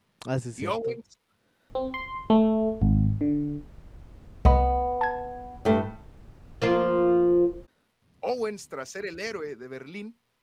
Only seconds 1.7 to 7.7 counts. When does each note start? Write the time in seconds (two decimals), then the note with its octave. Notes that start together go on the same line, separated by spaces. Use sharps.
1.75 C4
1.94 C6
2.30 A3
2.82 G#1
3.21 D3
4.45 C2 B3 D#5 B5
5.01 A5 G#6
5.65 G2 A3
6.62 F3 A#3 F4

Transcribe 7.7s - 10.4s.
Owens, tras ser el héroe de Berlín,